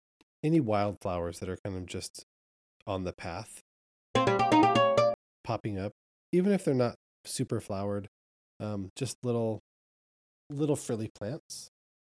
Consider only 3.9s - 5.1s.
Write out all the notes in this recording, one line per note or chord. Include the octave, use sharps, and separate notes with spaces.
C4
G3
G4
D#4
G4
C#5
D5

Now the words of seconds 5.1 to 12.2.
popping up even if they're not super flowered um just little little frilly plants